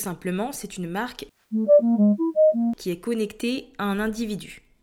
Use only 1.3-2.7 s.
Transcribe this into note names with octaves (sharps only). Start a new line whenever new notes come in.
A3
D5
A#3
G#3
E4
D#5
A#3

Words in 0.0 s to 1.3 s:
simplement, c'est une marque